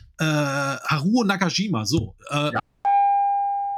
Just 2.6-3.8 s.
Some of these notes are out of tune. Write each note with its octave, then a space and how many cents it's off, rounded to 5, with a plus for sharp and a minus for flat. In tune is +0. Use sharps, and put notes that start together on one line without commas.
G5 +40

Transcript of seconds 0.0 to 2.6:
Äh, Haruo Nakajima, so, äh, ja.